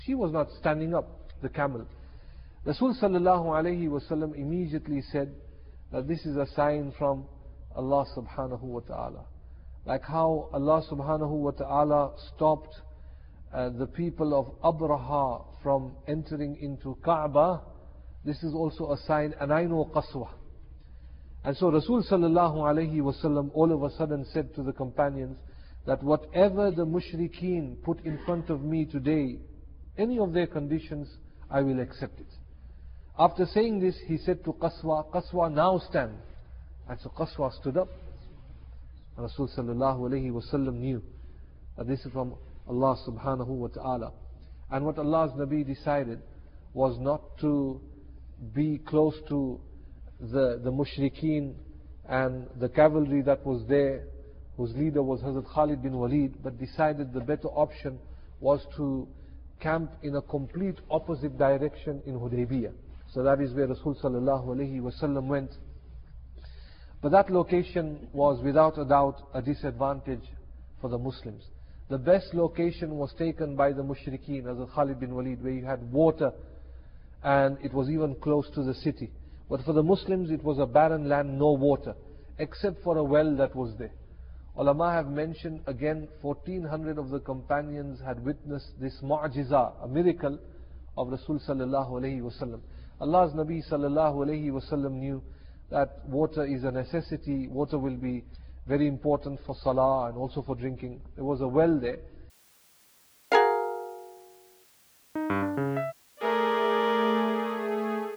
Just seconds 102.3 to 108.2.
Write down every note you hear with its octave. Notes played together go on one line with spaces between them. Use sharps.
F#4 G#4 A#4 F5
D#4
G2
D4
C#3
E5
A3 G#4 A#4 D5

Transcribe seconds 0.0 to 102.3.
she was not standing up, the camel. Rasul sallallahu alayhi wasallam immediately said that this is a sign from Allah subhanahu wa ta'ala. Like how Allah subhanahu wa ta'ala stopped uh, the people of Abraha from entering into Kaaba, this is also a sign, and I know Qaswa. And so Rasul sallallahu alayhi wasallam all of a sudden said to the companions that whatever the mushrikeen put in front of me today, any of their conditions, I will accept it. After saying this, he said to Qaswa, Qaswa now stand. And so Qaswa stood up. And Rasul sallallahu alayhi wasallam knew that this is from Allah subhanahu wa ta'ala. And what Allah's Nabi decided was not to be close to the, the mushrikeen and the cavalry that was there, whose leader was Hazrat Khalid bin Walid, but decided the better option was to camp in a complete opposite direction in Hudaybiyah. So that is where Rasul sallallahu alayhi wasallam went. But that location was without a doubt a disadvantage for the Muslims. The best location was taken by the mushrikeen, as Khalid bin Walid, where you had water and it was even close to the city. But for the Muslims, it was a barren land, no water, except for a well that was there. Ulama have mentioned again, 1400 of the companions had witnessed this mu'jiza, a miracle of Rasul sallallahu alayhi wasallam. Allah's Nabi sallallahu alayhi wasallam knew that water is a necessity, water will be very important for salah and also for drinking. There was a well there.